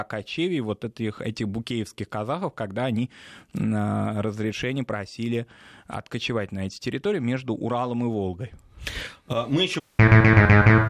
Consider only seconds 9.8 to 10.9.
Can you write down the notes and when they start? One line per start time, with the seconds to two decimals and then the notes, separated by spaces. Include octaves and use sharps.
9.99 A2
10.11 A2
10.25 A2
10.37 G#2
10.50 G#2
10.66 A2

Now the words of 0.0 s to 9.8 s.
кочевий вот этих, этих букеевских казахов, когда они разрешение просили откочевать на эти территории между Уралом и Волгой. А, мы еще